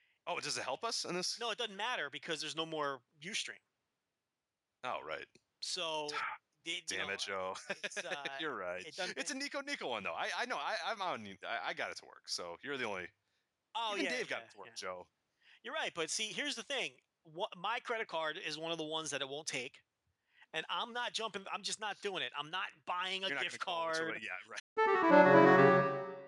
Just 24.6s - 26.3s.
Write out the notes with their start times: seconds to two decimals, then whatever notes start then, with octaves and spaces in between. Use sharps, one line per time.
24.78 A4
24.87 G4
24.94 F#4
25.02 E4
25.10 F#3 D4
25.25 C#3 F#4
25.33 E4
25.42 F#3 F#4
25.57 C#3 G4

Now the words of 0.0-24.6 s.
Oh, does it help us in this? No, it doesn't matter because there's no more UStream. Oh right. So. It, Damn know, it, Joe. Uh, you're right. It it's a Nico Nico one though. I I know. I I'm on. I, I got it to work. So you're the only. Oh Even yeah. Dave yeah, got it to work, yeah. Joe. You're right, but see, here's the thing. What, my credit card is one of the ones that it won't take and I'm not jumping. I'm just not doing it. I'm not buying a You're gift card. A, yeah, right.